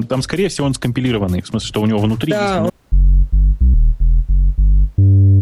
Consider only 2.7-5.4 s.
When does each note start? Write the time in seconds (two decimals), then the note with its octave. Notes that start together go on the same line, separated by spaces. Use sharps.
2.92 F#1
3.32 G1
3.61 B1
3.73 D#1
4.00 E1
4.29 F#1
4.58 G1
4.98 G2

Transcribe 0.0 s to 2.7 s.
там, скорее всего, он скомпилированный, в смысле, что у него внутри да, есть он...